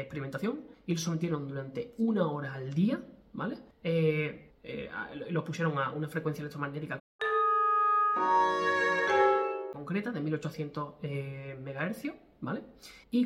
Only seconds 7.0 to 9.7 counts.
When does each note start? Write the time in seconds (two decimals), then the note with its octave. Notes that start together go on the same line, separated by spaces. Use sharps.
7.21 G#4 A4
8.16 D#4 F#4 A#4 C#5
9.07 G4 A4 C5 G#5